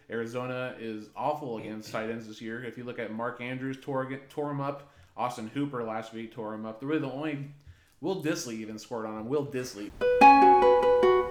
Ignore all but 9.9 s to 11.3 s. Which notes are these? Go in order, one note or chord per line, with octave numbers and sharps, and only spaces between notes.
B4
C#4 G#5
F#4
B4
B4
F#4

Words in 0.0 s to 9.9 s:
Arizona is awful against tight ends this year. If you look at Mark Andrews, tore tore him up. Austin Hooper last week tore him up. They're really the only. Will Dissly even scored on him. Will Dissly.